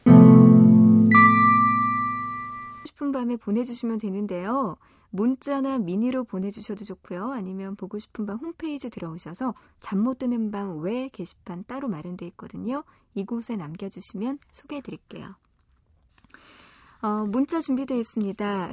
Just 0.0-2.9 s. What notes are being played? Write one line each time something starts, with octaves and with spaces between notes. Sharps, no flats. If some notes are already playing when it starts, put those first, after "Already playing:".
A2 C3 F3 A3 B3
D6 B6